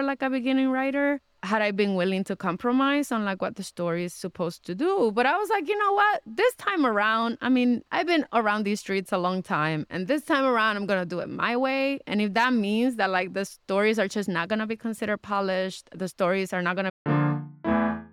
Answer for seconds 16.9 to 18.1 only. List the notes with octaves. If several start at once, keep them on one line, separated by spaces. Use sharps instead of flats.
D3 F3 A#3 F4
E2 E3 A3 E4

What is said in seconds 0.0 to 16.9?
like a beginning writer had I been willing to compromise on like what the story is supposed to do. But I was like, you know what? This time around, I mean, I've been around these streets a long time, and this time around, I'm gonna do it my way. And if that means that like the stories are just not gonna be considered polished, the stories are not gonna